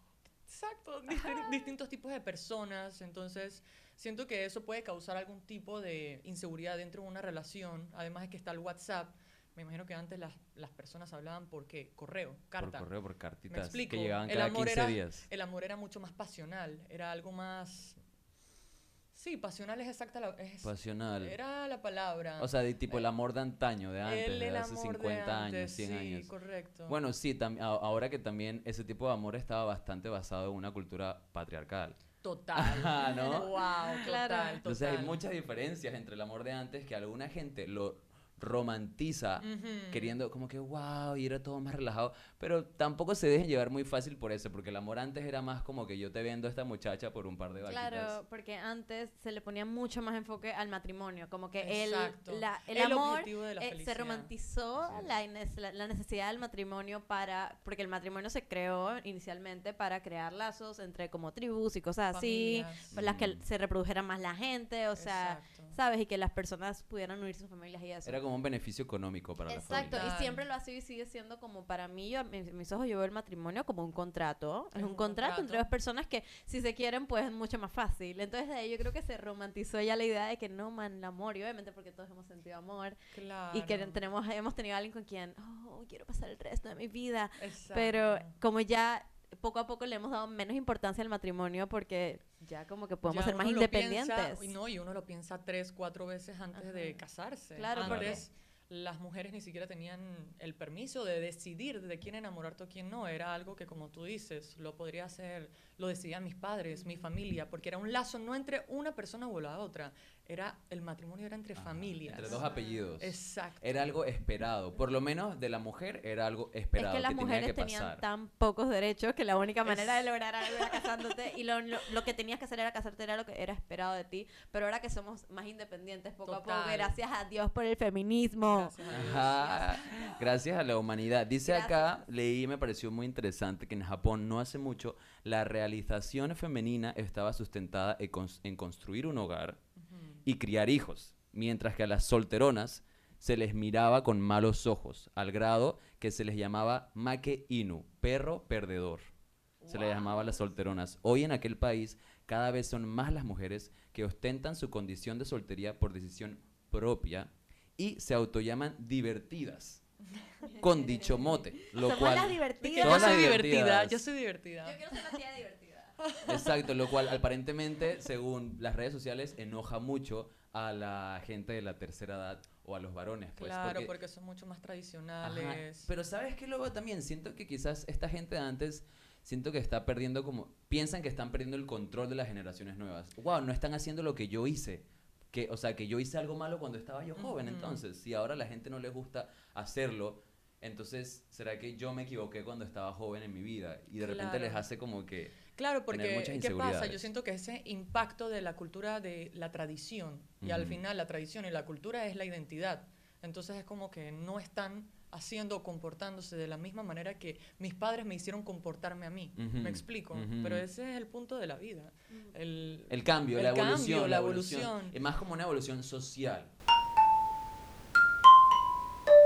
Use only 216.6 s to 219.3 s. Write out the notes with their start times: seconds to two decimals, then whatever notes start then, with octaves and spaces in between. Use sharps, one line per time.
216.68 A#5
216.97 A5
217.95 F6
218.24 C6
218.51 B5
219.07 D5